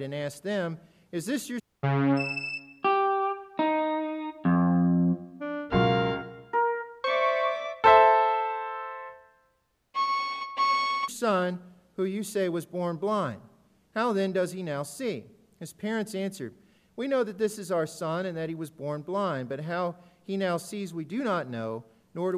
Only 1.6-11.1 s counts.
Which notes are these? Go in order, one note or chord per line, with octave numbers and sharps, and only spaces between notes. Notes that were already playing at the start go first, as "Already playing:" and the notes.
C#3
E7
G4
D#4
F2
D4
C#2 B2 F#3 F4 F#4 A#4 F5
A#4
C5 D5 E5 C#6 D6
A4 C5 E5
C#6
C#6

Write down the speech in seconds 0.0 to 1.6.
and asked them, Is this your